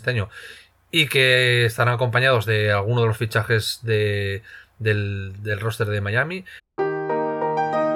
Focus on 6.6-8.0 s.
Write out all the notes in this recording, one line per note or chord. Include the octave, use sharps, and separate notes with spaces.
D#3 G4
A#3 D#4 A#4
D#3 A#4
G5
A#3 D#4 D#5